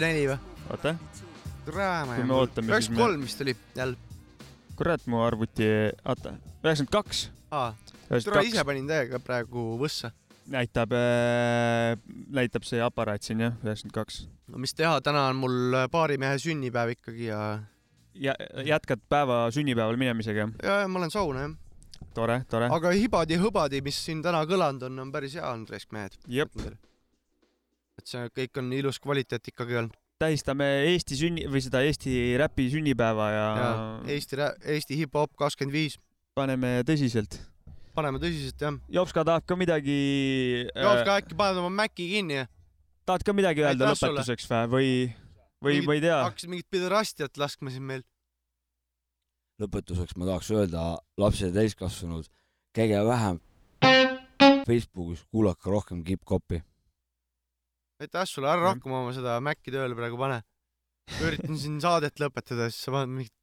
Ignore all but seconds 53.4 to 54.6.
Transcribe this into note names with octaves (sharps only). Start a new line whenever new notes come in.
C4
C#4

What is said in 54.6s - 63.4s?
Facebookis, kuulake rohkem Kipp-Koppi. aitäh sulle, ära rohkem oma seda Maci tööle praegu pane. üritan siin saadet lõpetada, siis sa paned mingid